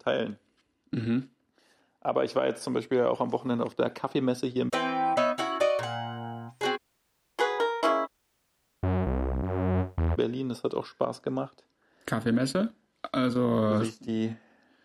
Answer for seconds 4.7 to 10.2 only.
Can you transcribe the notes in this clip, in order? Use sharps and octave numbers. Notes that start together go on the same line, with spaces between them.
E3 C4 B4 G5
B3 D#4 C#5 E5
C#4 E4 F#4 F#5
F#4 D5 D#5 F#5
A#2 F#5
C4 F#4 G#4
F#3 G#4 B4
A#4
G#3 A#3 C#4 E4
F#2
C2
F#2
E2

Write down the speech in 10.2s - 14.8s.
Berlin. Das hat auch Spaß gemacht. Kaffeemesse? Also, die